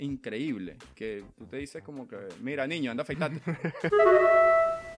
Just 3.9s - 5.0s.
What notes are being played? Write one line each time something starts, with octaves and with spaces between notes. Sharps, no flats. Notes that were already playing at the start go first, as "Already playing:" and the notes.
G#4
E5
F#4
D#5
E5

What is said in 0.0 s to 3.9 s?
increíble. Que tú te dices como que, mira, niño, anda a afeitarte.